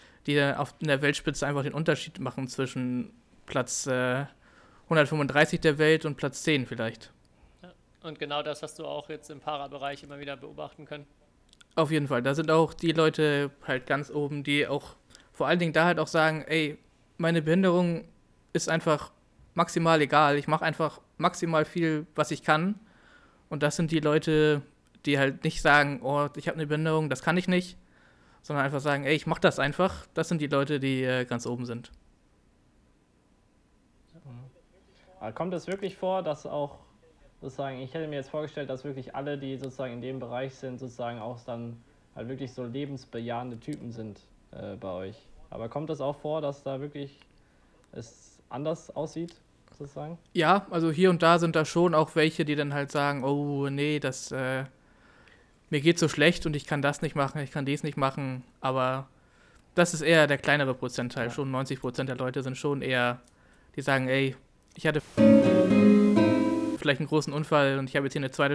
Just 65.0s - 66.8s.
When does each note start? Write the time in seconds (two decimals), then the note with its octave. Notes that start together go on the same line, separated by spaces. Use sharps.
65.17 D2 A3 C#4 D#4 D5
65.42 F#3 D#4 G4
65.70 G#3 C4 G#4
66.16 C4 D#4 E4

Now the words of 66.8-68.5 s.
vielleicht einen großen Unfall und ich habe jetzt hier eine zweite